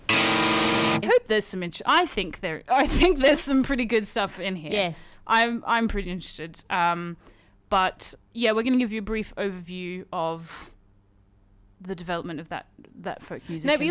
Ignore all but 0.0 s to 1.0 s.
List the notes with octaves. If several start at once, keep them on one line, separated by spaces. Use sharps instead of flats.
A2 D#3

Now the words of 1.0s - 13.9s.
I hope there's some. Int- I think there. I think there's some pretty good stuff in here. Yes. I'm. I'm pretty interested. Um, but yeah, we're going to give you a brief overview of the development of that that folk music. Now we